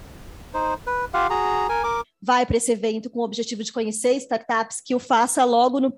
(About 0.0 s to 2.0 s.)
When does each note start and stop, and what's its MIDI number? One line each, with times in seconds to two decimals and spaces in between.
0.54 0.74 63
0.54 0.74 72
0.87 1.05 71
1.14 1.27 65
1.14 1.27 67
1.14 1.27 77
1.14 1.27 78
1.30 1.67 66
1.30 1.67 68
1.30 1.67 82
1.69 1.83 70
1.69 1.83 80
1.84 2.01 70
1.84 2.01 86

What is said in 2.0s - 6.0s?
vai para esse evento com o objetivo de conhecer startups, que o faça logo no,